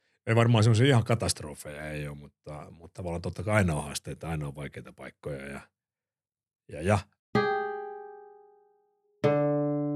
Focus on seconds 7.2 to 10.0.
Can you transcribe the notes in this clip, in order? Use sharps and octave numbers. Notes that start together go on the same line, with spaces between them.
G4 G#4
D3